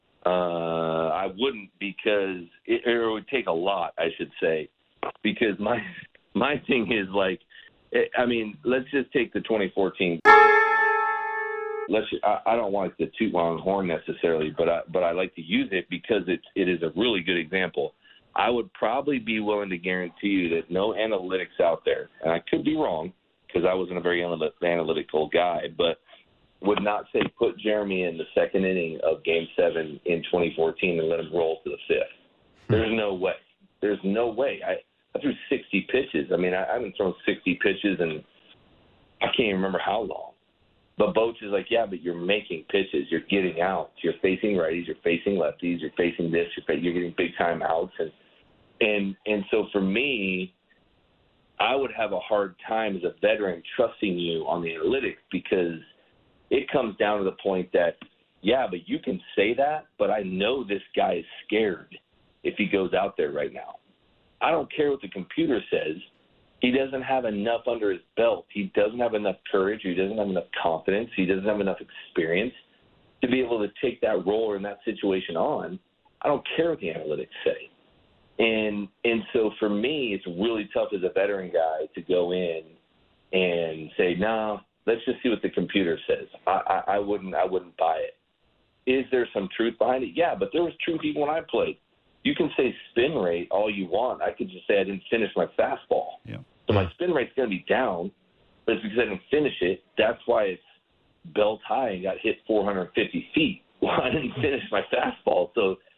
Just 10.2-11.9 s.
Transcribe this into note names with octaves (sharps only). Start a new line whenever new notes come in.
G#4 A4 C#6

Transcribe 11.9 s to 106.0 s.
Let's. Just, I, I don't want to toot my own horn necessarily, but I, but I like to use it because it's it is a really good example. I would probably be willing to guarantee you that no analytics out there, and I could be wrong because I wasn't a very analytical guy, but would not say put Jeremy in the second inning of Game Seven in 2014 and let him roll to the fifth. Hmm. There's no way. There's no way. I I threw 60 pitches. I mean, I, I haven't thrown 60 pitches and I can't even remember how long. But Boch is like, yeah, but you're making pitches. You're getting outs. You're facing righties. You're facing lefties. You're facing this. You're, you're getting big time outs. And and and so for me, I would have a hard time as a veteran trusting you on the analytics because it comes down to the point that, yeah, but you can say that, but I know this guy is scared if he goes out there right now. I don't care what the computer says he doesn't have enough under his belt. He doesn't have enough courage. He doesn't have enough confidence. He doesn't have enough experience to be able to take that role or in that situation on. I don't care what the analytics say. And and so for me, it's really tough as a veteran guy to go in and say, "No, nah, let's just see what the computer says." I, I, I wouldn't I wouldn't buy it. Is there some truth behind it? Yeah, but there was truth even when I played. You can say spin rate all you want. I could just say I didn't finish my fastball. Yeah. So my spin rate's going to be down, but it's because I didn't finish it. That's why it's belt high and got hit 450 feet. Well, I didn't finish my fastball. So,